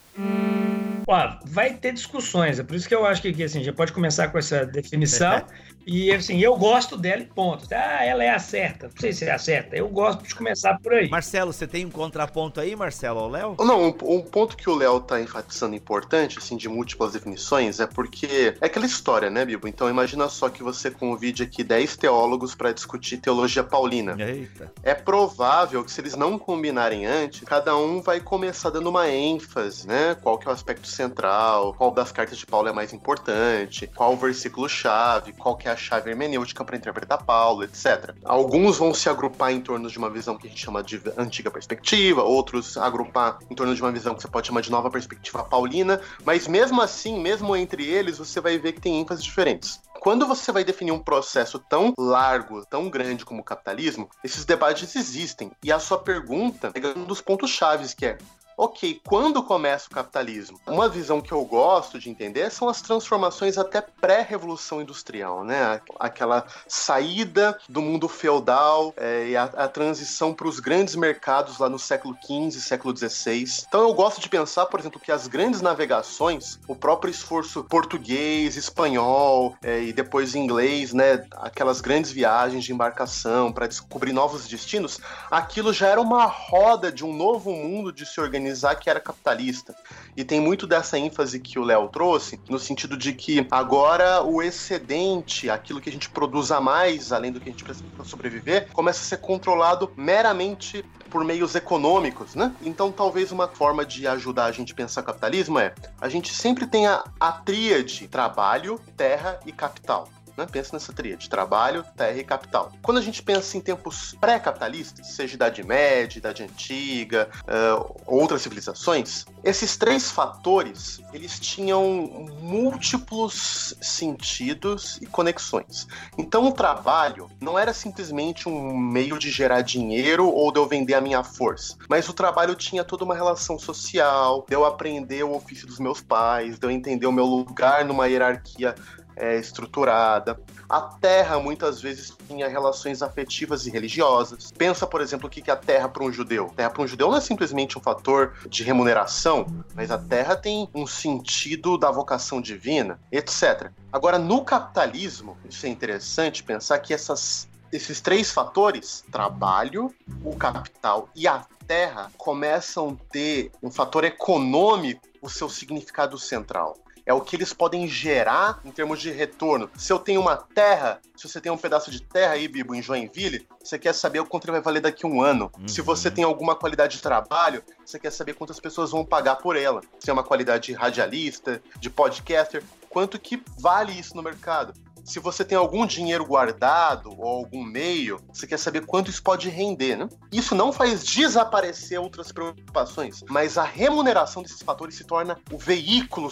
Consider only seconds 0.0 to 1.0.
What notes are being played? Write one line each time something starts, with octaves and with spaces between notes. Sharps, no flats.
G3 A3